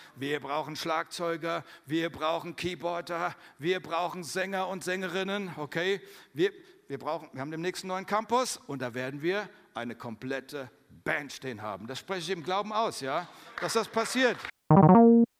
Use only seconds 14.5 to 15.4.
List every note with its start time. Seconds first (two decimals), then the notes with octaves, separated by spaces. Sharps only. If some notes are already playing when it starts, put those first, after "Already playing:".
14.70 D#3
14.76 G3
14.83 D#3
14.89 F#3
14.95 A#3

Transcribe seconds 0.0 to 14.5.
wir brauchen Schlagzeuger, wir brauchen Keyboarder, wir brauchen Sänger und Sängerinnen, okay? Wir, wir, brauchen, wir haben den nächsten neuen Campus und da werden wir eine komplette Band stehen haben. Das spreche ich im Glauben aus, ja, dass das passiert.